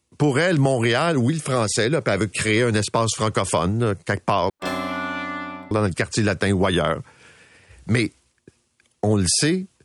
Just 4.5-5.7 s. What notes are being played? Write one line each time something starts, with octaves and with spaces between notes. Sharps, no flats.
F#2 C4 D4